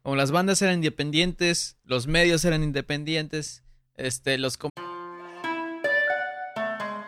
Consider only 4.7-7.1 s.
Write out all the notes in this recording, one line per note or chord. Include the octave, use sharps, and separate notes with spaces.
F3
E4
D5
F#5
A3
G#3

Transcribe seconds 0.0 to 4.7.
Como las bandas eran independientes, los medios eran independientes, este, los